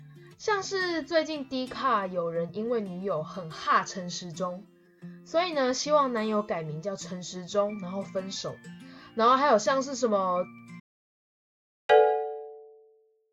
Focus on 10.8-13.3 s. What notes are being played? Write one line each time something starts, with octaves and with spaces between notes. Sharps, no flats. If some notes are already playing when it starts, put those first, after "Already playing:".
A4 B4 D5 F#5 G#5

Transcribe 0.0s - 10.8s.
像是最近 D 卡有人因为女友很哈陈时中，所以呢希望男友改名叫陈时中，然后分手。然后还有像是什么，